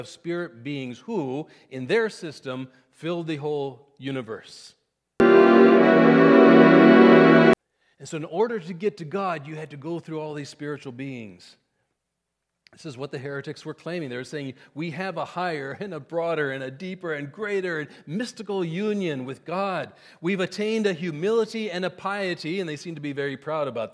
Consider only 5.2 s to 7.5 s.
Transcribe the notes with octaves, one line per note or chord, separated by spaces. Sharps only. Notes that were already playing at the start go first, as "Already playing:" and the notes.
Already playing: E3 G3 A#3 C#4 F4 G4
E4 F#4